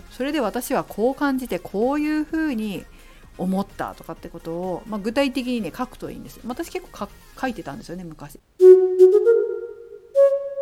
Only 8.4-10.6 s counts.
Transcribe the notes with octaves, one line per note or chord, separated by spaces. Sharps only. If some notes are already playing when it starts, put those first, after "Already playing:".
F#4
F#4
G#4
A#4
C#5